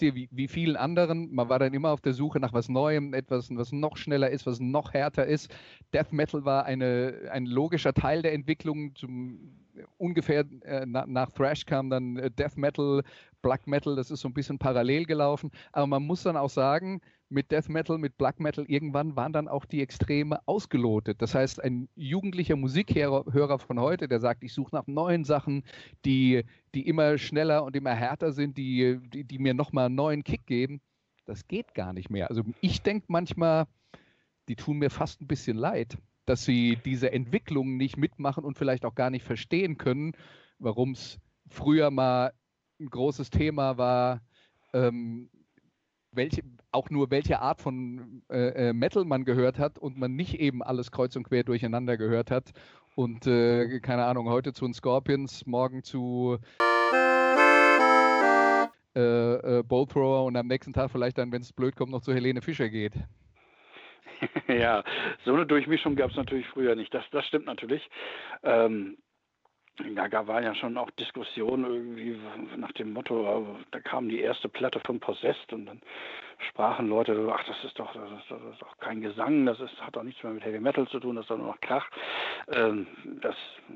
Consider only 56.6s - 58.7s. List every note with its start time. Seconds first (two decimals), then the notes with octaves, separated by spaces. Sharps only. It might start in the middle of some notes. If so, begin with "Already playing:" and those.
Already playing: F4 A#4 D5
56.92 C4 F4 C5
57.35 D4 F4 A4 C5
57.78 C4 E4 A4
58.20 A#3 D4 G4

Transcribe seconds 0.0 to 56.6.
dir wie, wie vielen anderen. Man war dann immer auf der Suche nach was Neuem, etwas, was noch schneller ist, was noch härter ist. Death Metal war eine, ein logischer Teil der Entwicklung. Zum, ungefähr äh, na, nach Thrash kam dann äh, Death Metal, Black Metal, das ist so ein bisschen parallel gelaufen. Aber man muss dann auch sagen, mit Death Metal, mit Black Metal, irgendwann waren dann auch die Extreme ausgelotet. Das heißt, ein jugendlicher Musikhörer von heute, der sagt, ich suche nach neuen Sachen, die, die immer schneller und immer härter sind, die, die, die mir nochmal einen neuen Kick geben, das geht gar nicht mehr. Also ich denke manchmal, die tun mir fast ein bisschen leid, dass sie diese Entwicklung nicht mitmachen und vielleicht auch gar nicht verstehen können, warum es früher mal ein großes Thema war, ähm, welche, auch nur welche Art von äh, äh, Metal man gehört hat und man nicht eben alles kreuz und quer durcheinander gehört hat und äh, keine Ahnung, heute zu den Scorpions, morgen zu